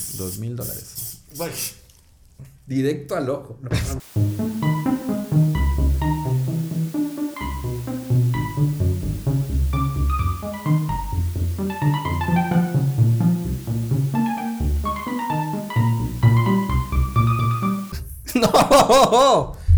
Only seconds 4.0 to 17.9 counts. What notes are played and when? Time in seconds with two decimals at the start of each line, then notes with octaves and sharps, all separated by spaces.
4.16 G#2
4.39 A3
4.62 D#3 B5
4.86 C4
5.09 G#3
5.32 D#3
5.55 C#2 B5
5.78 C#2
6.02 D#3 A#5
6.25 C3
6.48 E3
6.71 E3
6.94 D4
7.18 D4
7.36 C6
7.41 C#2 B5
7.64 B2
7.87 C4
8.10 B2
8.34 G#1 B5
8.57 D3
8.80 F#2
9.03 G#1
9.27 C#3
9.50 C#2
9.73 C#3 D6
9.96 C#2
10.10 D#6
10.19 F#2 D6
10.42 G#3
10.54 B5
10.66 D#3 C6
10.89 G1 A#5
11.13 F2
11.36 F2
11.59 G3
11.70 A5
11.82 D3 A#5
11.94 B5
12.05 F2 C6
12.21 A5
12.28 F3
12.36 G5
12.51 F3 F#5
12.74 C#3
12.98 A#2
13.21 F3
13.44 C2
13.67 A#2
13.91 C#3
14.14 A#3 A5
14.26 G#5
14.37 A#3 G5
14.60 D2
14.84 G#3 C#6
14.96 C6
15.07 B3 B5
15.19 A#5
15.30 D#3 A5
15.53 G#3
15.70 B5
15.76 A#2 A#5
15.99 B1
16.23 A#2 B5
16.37 C6
16.46 G3 B5
16.69 C2 C6
16.92 C2 D6
17.16 A#2 D6
17.27 D#6
17.39 A#2 D6
17.51 D#6
17.62 G3 D6